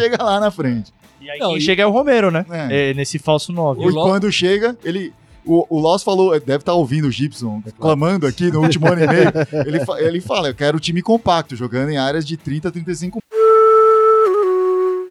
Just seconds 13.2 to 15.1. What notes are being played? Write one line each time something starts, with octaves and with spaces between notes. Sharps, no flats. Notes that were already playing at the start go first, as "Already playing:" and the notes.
A4
F#4
G#4
F#4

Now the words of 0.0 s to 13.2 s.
chega lá na frente. E aí Não, quem e- chega é o Romero, né? É. É, nesse falso 9. O E Lo- quando chega, ele. O, o Loss falou, deve estar ouvindo o Gibson clamando aqui no último ano e meio. Ele, fa- ele fala: Eu quero time compacto, jogando em áreas de 30 a 35